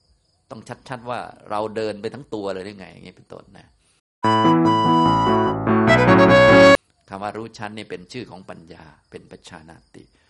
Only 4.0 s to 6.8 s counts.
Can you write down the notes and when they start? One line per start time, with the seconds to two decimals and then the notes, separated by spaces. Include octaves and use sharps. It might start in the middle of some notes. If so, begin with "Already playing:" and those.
4.23 A2 B5
4.44 E3 B3 E4
4.65 A2 B5
4.84 E3 B3 E4
5.05 A1
5.26 A2 A3 F#4
5.46 A1
5.67 A2 A3 F#4
5.87 B1 E5
5.97 B4
6.07 A2 F#3 C#4 C#5
6.17 C#5
6.28 B1 C#5
6.48 A2 F#3 C#4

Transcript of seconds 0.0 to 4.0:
ต้องชัดๆว่าเราเดินไปทั้งตัวเลยได้ไง อย่างเงี้ยเป็นต้นนะ